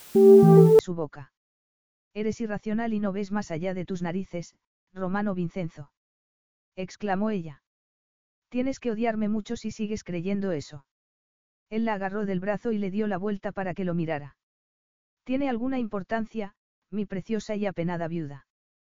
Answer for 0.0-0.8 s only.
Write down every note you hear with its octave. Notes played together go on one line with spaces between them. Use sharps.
A3 G4
E3
A4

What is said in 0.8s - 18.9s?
su boca. Eres irracional y no ves más allá de tus narices, Romano Vincenzo. exclamó ella. Tienes que odiarme mucho si sigues creyendo eso. Él la agarró del brazo y le dio la vuelta para que lo mirara. ¿Tiene alguna importancia, mi preciosa y apenada viuda?